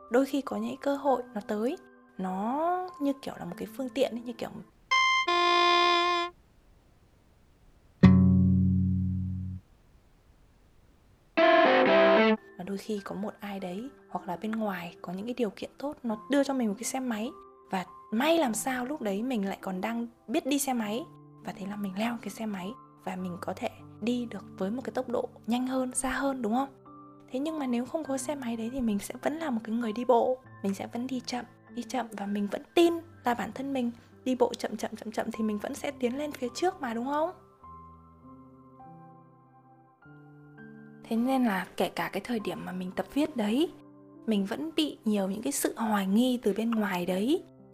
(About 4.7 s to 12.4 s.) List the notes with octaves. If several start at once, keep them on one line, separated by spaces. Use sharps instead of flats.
C6
F4
F#2 C3 F#3
E4 F4
C4 F#4
G3 E4
A3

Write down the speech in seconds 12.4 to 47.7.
là đôi khi có một ai đấy hoặc là bên ngoài có những cái điều kiện tốt, nó đưa cho mình một cái xe máy. Và may làm sao lúc đấy mình lại còn đang biết đi xe máy. Và thế là mình leo cái xe máy và mình có thể đi được với một cái tốc độ nhanh hơn, xa hơn, đúng không? Thế nhưng mà nếu không có xe máy đấy thì mình sẽ vẫn là một cái người đi bộ. Mình sẽ vẫn đi chậm đi chậm và mình vẫn tin là bản thân mình đi bộ chậm chậm chậm chậm thì mình vẫn sẽ tiến lên phía trước mà, đúng không? Thế nên là kể cả cái thời điểm mà mình tập viết đấy mình vẫn bị nhiều những cái sự hoài nghi từ bên ngoài đấy.